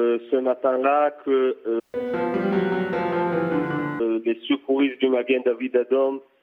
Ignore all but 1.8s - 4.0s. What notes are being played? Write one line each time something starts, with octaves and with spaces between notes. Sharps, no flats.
B3
F3
G3
F#3
F#3
F3
F3
E3
D3
D3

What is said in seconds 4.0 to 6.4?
les secouristes du Magen David Adom